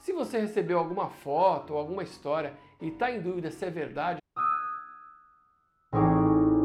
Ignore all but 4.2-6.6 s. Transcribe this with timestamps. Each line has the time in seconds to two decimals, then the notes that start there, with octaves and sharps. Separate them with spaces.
4.36 D#6 E6 F#6 G#6 D#7
5.92 A1 C4 D#4 G#4 C#5 D6